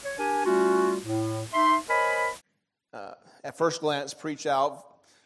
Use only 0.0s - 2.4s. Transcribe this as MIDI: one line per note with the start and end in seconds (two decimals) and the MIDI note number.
0.04 0.15 73
0.18 0.43 62
0.18 0.43 67
0.18 0.43 70
0.18 0.43 80
0.45 0.97 55
0.45 0.97 57
0.45 0.97 61
0.45 0.97 65
0.45 0.97 66
1.04 1.42 45
1.53 1.76 63
1.53 1.76 76
1.53 1.76 84
1.90 2.29 70
1.90 2.29 72
1.90 2.29 73
1.90 2.29 75
1.90 2.29 80
1.90 2.29 83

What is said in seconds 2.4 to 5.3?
uh, at first glance, preach out